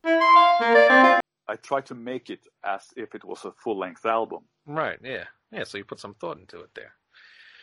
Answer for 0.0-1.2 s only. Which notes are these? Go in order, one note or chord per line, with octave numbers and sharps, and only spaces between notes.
E4
C6
F5
A#3
D5
C4
F4